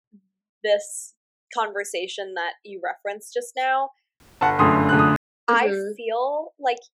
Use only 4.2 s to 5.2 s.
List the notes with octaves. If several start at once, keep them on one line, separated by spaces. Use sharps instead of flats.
G1 F#5 A5
F#2 D3 A3 C6 D#6
G1
D3 A3 F#6
D#6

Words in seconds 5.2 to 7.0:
I Mhm. feel like